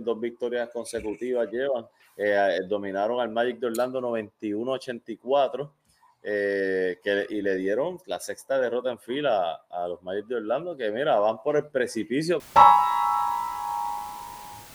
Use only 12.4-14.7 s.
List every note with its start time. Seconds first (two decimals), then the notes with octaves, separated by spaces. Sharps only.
12.56 G#5 A#5 B5 C#6 E6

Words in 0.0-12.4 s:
dos victorias consecutivas, llevan. Eh, dominaron al Magic de Orlando 91-84 eh, que, y le dieron la sexta derrota en fila a, los Magic de Orlando, que mira, van por el precipicio,